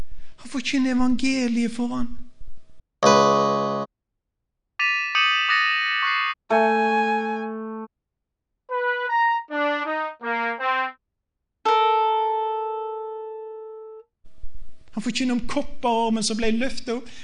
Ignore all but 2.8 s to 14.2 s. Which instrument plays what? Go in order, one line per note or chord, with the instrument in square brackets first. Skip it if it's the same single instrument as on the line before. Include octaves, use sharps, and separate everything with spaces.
[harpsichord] C#2 B4
[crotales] D6 A6 B6 D#7 F7
D6 D#6 G6 C#7 D#7 F#7
D6 D#6 F#6 A6 A#6 C#7
C#6 F#6 C7
[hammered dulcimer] A3 [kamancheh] G#5
[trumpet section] B4
A#5
D4
D#4
A#3
C4
[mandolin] A4 A#4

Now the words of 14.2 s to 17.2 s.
Han forkynner om kopperormen som ble løftet opp.